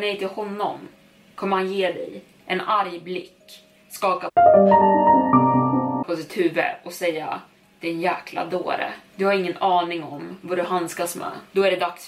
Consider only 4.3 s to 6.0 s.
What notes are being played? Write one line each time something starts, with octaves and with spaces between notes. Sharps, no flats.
F5
D#5
G3 D5
G3 A#5
A5
D#4
A#5
C4
C3 D6
C3
C4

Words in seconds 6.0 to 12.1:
på sitt huvud och säga din jäkla dåre. Du har ingen aning om vad du handskas med. Då är det dags